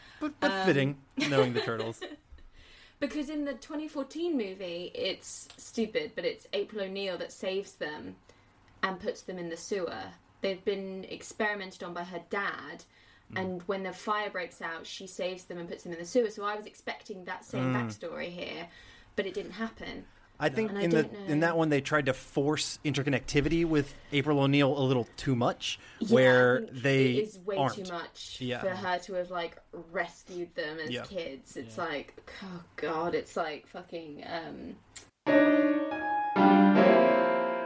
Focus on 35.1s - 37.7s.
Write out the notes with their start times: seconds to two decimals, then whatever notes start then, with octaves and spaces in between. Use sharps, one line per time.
35.27 D4 D#4 C#5 D#5
35.91 G#5
36.36 G3 D4 F4 G4 G5
36.75 F3 A#3 C4 E4 G4 C#5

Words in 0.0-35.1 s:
But, but Um, fitting, knowing the turtles. Because in the 2014 movie, it's stupid, but it's April O'Neil that saves them and puts them in the sewer. They've been experimented on by her dad, mm. and when the fire breaks out, she saves them and puts them in the sewer. So I was expecting that same mm. backstory here, but it didn't happen. I think And I in the know. in that one they tried to force interconnectivity with April O'Neil a little too much, Yeah, where I think they it is way aren't. too much Yeah. for her to have like rescued them as Yeah. kids. It's Yeah. like oh god, it's like fucking um